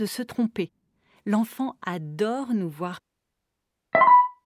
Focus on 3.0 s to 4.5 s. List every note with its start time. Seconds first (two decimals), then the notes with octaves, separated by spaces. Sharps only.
3.95 E5
4.01 C6
4.07 B5